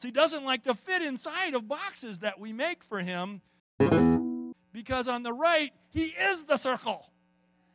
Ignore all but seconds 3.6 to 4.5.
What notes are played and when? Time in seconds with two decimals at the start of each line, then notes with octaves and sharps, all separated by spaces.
3.80 C#3
3.86 F3
3.91 E3
3.97 E2